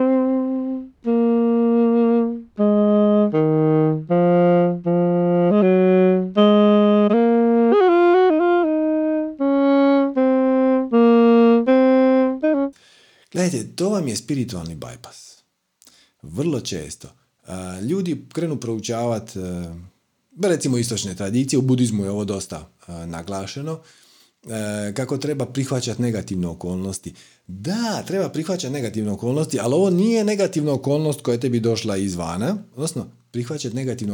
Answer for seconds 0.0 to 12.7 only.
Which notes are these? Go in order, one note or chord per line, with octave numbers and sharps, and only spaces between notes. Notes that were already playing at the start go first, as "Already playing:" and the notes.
Already playing: C4
A#3
G#3
D#3
F3
F3
G#3
F#3
G#3
G#3
A#3
G#4
F#4
F4
F#4
D#4
F4
D#4
C#4
C4
A#3
C4
D#4
C#4